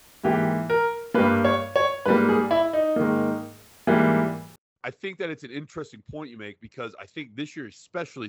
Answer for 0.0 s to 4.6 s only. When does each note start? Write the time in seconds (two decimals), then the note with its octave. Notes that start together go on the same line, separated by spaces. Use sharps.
0.24 G#2 E3 A#3 G4
0.70 A#4
1.14 G2 G3 A#3 B4
1.45 C#5
1.76 C#5
2.06 G#2 G3 A#3 B4
2.29 G#4
2.51 E4
2.73 D#4
2.96 G#2 D#3 A#3
3.87 G#2 E3 G3 A#3